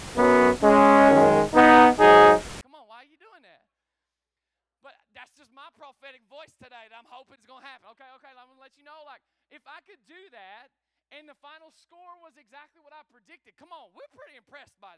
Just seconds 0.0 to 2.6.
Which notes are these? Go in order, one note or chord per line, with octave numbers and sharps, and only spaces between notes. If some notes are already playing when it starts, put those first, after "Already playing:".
F#2 F#3 B3
G#3 C#4
F#2 D#3 G#3
B3 D#4
G#2 F#3 D#4 G#4